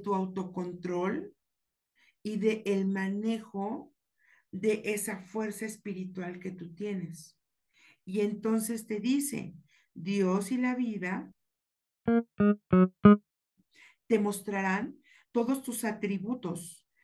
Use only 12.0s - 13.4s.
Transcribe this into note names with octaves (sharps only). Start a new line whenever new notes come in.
A#3
G#3
F#3
G#3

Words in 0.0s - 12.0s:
tu autocontrol y de el manejo de esa fuerza espiritual que tú tienes. Y entonces te dice, Dios y la vida